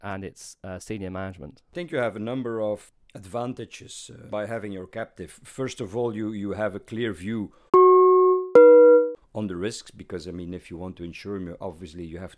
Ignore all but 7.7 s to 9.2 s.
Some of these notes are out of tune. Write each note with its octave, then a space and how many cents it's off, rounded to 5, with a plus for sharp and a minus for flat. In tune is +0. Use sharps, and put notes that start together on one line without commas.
F#4 +0 C#6 -40
D#4 +0 B4 -30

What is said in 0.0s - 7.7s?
and its uh, senior management? I think you have a number of advantages uh, by having your captive. First of all, you, you have a clear view